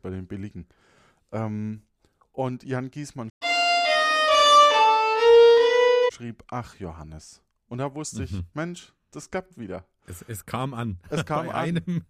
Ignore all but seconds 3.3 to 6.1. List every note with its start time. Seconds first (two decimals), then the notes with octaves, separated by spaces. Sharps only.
3.43 F5
3.87 D#5
4.30 D5
4.73 A4
5.17 A#4
5.59 B4